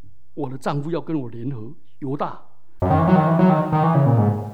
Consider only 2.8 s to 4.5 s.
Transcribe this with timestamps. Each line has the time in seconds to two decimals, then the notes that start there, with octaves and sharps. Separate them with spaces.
2.82 F#2
2.90 D#3
2.98 E3
3.07 F#3
3.16 D#3
3.27 E3
3.39 F#3
3.50 D#3
3.72 D#3
3.83 E3
3.95 C#3
4.06 A#2
4.18 G#2